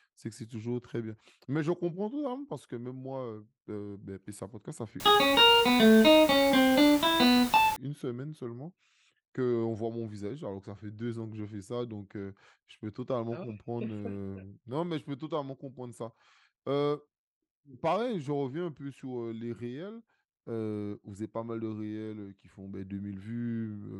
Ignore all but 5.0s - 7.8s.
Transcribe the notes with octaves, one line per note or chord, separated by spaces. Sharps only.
G#4
C#4
A#4
B3
A3
D#4
C#4
C4
D4
E4
B3
A5